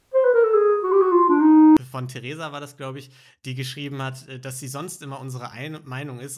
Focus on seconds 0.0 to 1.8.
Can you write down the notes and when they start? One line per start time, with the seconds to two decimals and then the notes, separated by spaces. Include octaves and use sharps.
0.14 C5
0.24 B4
0.34 A#4
0.43 A4
0.54 G#4
0.83 F#4
0.92 G4
1.02 F#4
1.12 F4
1.29 D4
1.41 D#4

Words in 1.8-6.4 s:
von Theresa war das, glaube ich, die geschrieben hat, äh, dass sie sonst immer unsere Ein Meinung ist